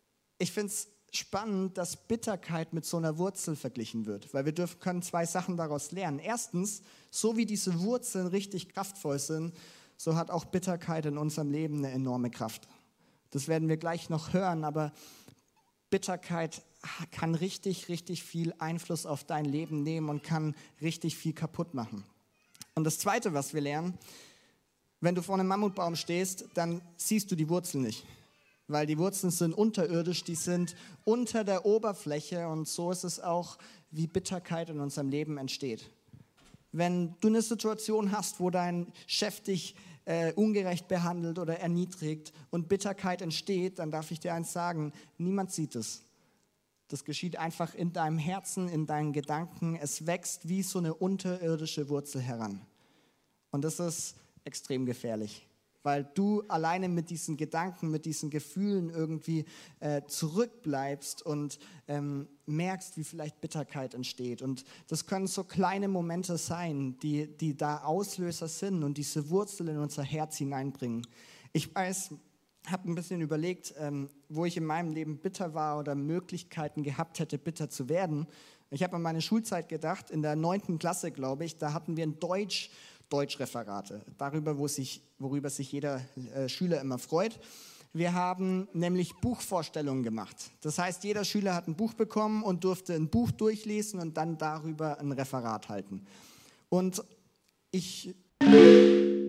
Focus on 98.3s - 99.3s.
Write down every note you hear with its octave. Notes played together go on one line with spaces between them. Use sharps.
C#4
G#3
A4
F4
B4